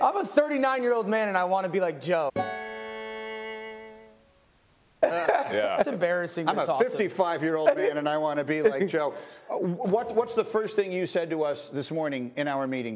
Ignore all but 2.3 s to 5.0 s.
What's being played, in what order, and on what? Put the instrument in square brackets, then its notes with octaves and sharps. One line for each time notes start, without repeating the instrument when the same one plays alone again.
[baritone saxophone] A3 [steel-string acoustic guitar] C#5 F#5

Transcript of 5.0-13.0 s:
Yeah. It's embarrassing. I'm a 55 year old man, and I want to be like Joe. Uh, What, what's the first thing you said to us this morning in our meeting